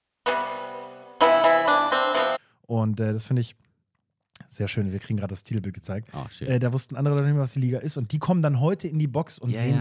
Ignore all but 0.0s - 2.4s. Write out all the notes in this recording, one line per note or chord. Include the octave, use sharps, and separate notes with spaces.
C3 E3 G3 B3
C3 E3 F3 B3 E4
E3 E4
D4
C4
C3 F3 B3 C4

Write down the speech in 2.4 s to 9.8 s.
Und äh, das finde ich sehr schön. Wir kriegen gerade das Titelbild gezeigt. Oh. Äh, da wussten andere Leute nicht mehr, was die Liga ist. Und die kommen dann heute in die Box und Ja, sehen ja.